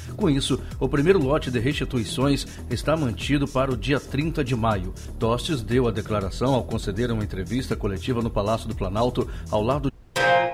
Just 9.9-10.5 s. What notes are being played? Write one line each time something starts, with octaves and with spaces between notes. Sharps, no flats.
A#2 F3 A#3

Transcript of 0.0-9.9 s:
Com isso, o primeiro lote de restituições está mantido para o dia 30 de maio. Tostes deu a declaração ao conceder uma entrevista coletiva no Palácio do Planalto, ao lado